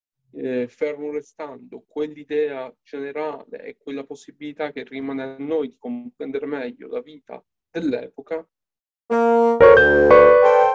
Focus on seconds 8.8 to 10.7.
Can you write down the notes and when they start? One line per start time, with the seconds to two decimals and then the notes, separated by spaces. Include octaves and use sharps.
9.10 A#3
9.61 D2 A#4 C#5 C#6
9.77 G6
10.10 B4 D5 C#6
10.43 A4 C5 G5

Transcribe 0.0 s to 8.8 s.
eh, fermo restando quell'idea generale e quella possibilità che rimane a noi di comprendere meglio la vita dell'epoca,